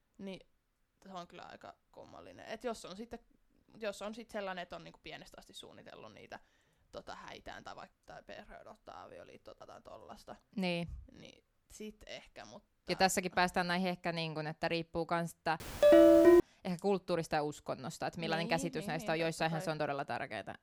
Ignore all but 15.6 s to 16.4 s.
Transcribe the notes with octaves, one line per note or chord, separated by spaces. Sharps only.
D5
E4 E5
F4